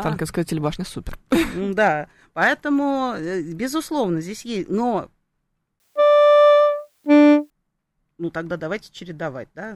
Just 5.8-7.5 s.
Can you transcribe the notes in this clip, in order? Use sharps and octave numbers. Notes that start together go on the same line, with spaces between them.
D5
D4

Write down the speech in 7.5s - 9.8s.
ну тогда давайте чередовать, да?